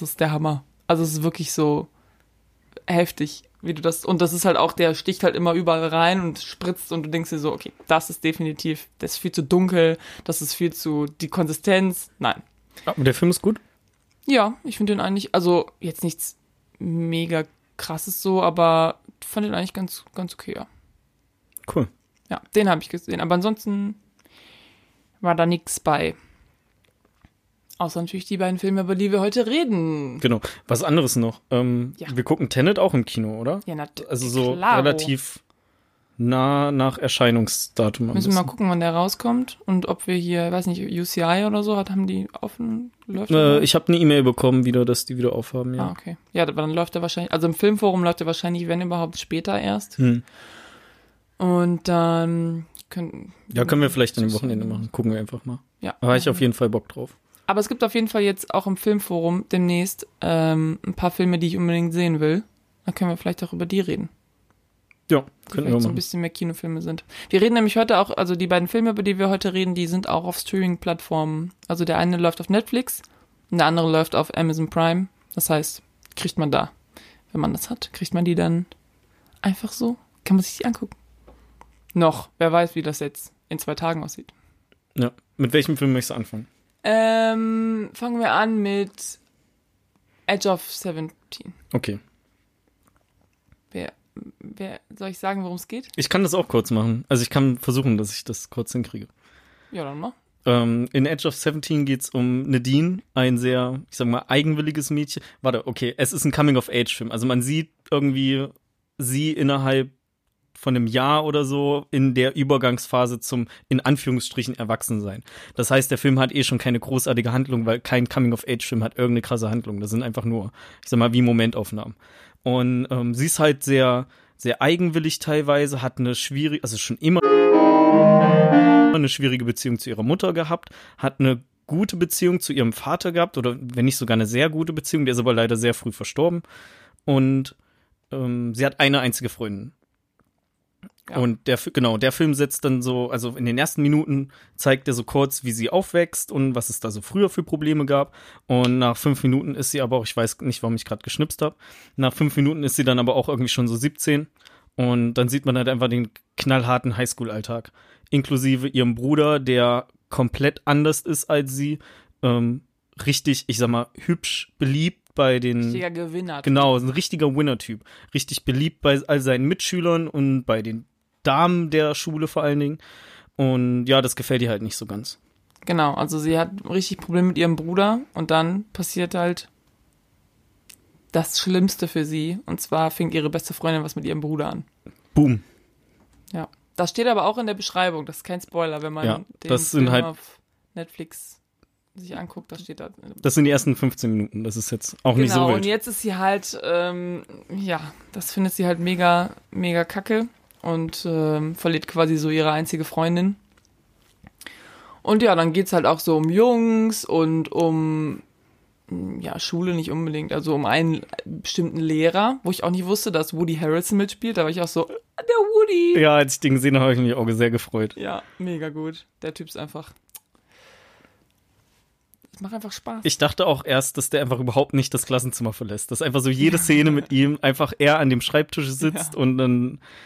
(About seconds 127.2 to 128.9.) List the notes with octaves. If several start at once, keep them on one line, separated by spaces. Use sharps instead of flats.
F3 D4 G#4
D#3 G3 C4 D#4 E4
D#3 G#3
D#3 F3
A#3 D4